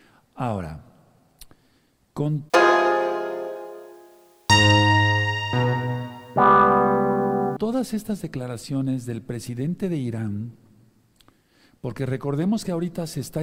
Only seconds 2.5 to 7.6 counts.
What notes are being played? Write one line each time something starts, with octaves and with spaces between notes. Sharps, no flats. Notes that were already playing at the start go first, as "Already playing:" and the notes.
C3 F3 G#3 G#4
G#2 A#5
B2
C#2 G3 B3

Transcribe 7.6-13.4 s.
todas estas declaraciones del presidente de Irán, porque recordemos que ahorita se está